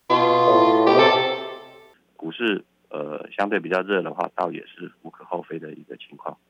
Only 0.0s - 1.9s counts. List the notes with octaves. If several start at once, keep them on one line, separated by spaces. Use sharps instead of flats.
B2 F4
A2
B2 G4
C3 A4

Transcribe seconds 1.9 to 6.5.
股市呃相对比较热的话，倒也是无可厚非的一个情况。